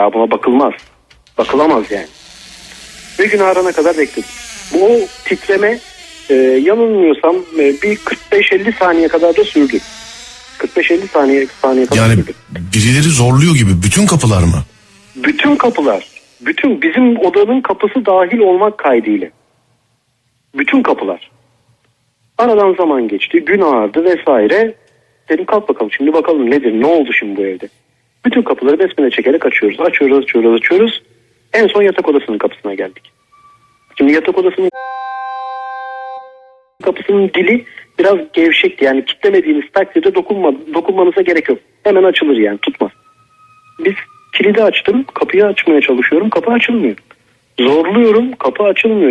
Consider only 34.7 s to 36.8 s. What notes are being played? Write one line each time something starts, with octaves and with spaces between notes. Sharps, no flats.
C5 G5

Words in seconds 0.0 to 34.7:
Daha buna bakılmaz. Bakılamaz yani. Ve gün ağarana kadar bekledim. Bu titreme e, yanılmıyorsam e, bir 45-50 saniye kadar da sürdü. 45-50 saniye, saniye kadar Yani sürdü. birileri zorluyor gibi bütün kapılar mı? Bütün kapılar, bütün bizim odanın kapısı dahil olmak kaydıyla. Bütün kapılar. Aradan zaman geçti, gün ağardı vesaire. Dedim kalk bakalım şimdi bakalım nedir, ne oldu şimdi bu evde. Bütün kapıları besmele çekerek açıyoruz. Açıyoruz, açıyoruz, açıyoruz. En son yatak odasının kapısına geldik. Şimdi yatak odasının